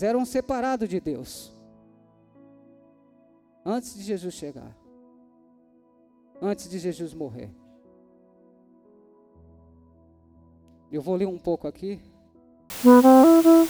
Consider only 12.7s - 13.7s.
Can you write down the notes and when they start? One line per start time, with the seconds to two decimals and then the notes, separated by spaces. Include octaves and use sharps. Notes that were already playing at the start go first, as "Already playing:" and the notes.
12.84 B3
13.03 C4
13.24 E4
13.44 E4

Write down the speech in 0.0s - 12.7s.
éramos separados de Deus. Antes de Jesus chegar. Antes de Jesus morrer. Eu vou ler um pouco aqui.